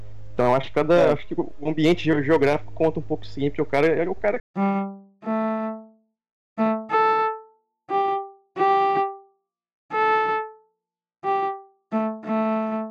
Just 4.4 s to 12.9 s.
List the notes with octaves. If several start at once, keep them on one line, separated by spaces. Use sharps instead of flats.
G3
A3
A3
A4
G4
G4
A4
G4
A3
A3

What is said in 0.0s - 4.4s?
Então eu acho que cada, É. acho que o ambiente ge- geográfico conta um pouco sempre, o cara é o cara